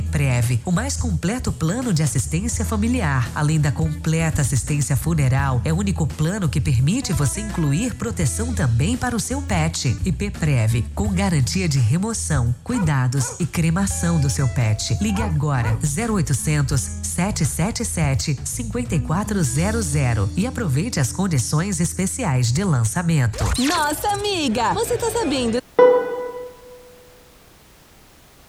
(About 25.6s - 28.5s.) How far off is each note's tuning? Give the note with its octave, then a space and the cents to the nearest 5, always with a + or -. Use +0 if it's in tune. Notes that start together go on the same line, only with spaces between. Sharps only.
B4 +5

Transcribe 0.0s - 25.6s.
Prev, o mais completo plano de assistência familiar. Além da completa assistência funeral, é o único plano que permite você incluir proteção também para o seu pet. IP Prev, com garantia de remoção, cuidados e cremação do seu pet. Ligue agora 0800 777 5400 e aproveite as condições especiais de lançamento. Nossa, amiga! Você tá sabendo